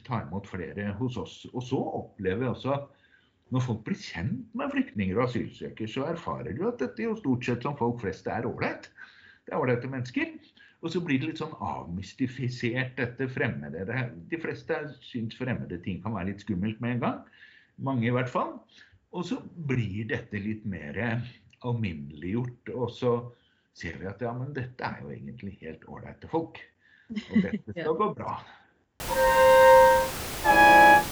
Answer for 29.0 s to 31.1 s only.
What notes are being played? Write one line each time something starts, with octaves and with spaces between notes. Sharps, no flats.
C5 A#5
F2 G#2 E4 D5 G#5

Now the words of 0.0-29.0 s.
ta imot flere hos oss. Og så opplever vi også at når folk blir kjent med flyktninger og asylsøkere, så erfarer de at dette jo stort sett som folk flest er ålreit. Det er ålreite mennesker. Og så blir det litt sånn avmystifisert, dette fremmede. De fleste syns fremmede ting kan være litt skummelt med en gang. Mange i hvert fall. Og så blir dette litt mer alminneliggjort. Og så ser vi at ja, men dette er jo egentlig helt ålreite folk. Og dette skal gå bra.